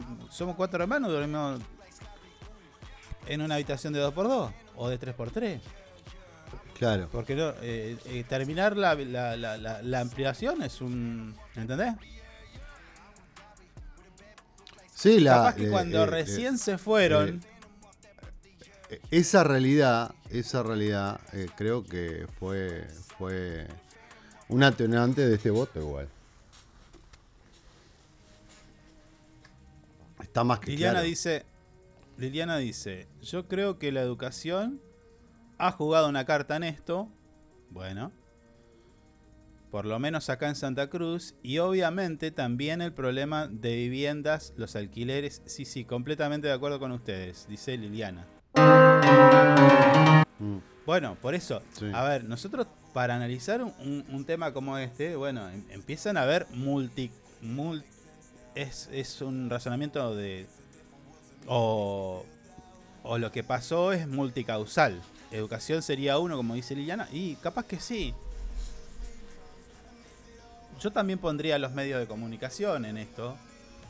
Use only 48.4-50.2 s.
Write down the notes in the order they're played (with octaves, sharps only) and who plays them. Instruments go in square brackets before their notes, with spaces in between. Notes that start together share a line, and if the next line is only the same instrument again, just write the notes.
[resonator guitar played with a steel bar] D#3 [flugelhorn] C4
[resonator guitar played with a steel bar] D3
[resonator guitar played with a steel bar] C#3 [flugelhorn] C4
[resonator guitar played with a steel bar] D3
[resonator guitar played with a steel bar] C#3 [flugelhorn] C#4
[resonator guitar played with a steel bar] C3
A#2
D#3
D#3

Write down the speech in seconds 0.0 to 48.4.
somos cuatro hermanos, dormimos en una habitación de 2x2 o de 3x3. Claro. Porque no, eh, eh, terminar la, la- la- ampliación es un. ¿Entendés? Sí, la. Capaz que eh, cuando recién se fueron. esa realidad, esa realidad, creo que fue, fue un atenuante de este voto igual. Está más que Liliana claro. dice. Liliana dice. Yo creo que la educación ha jugado una carta en esto. Bueno. Por lo menos acá en Santa Cruz. Y obviamente también el problema de viviendas, los alquileres. Sí, sí, completamente de acuerdo con ustedes, dice Liliana.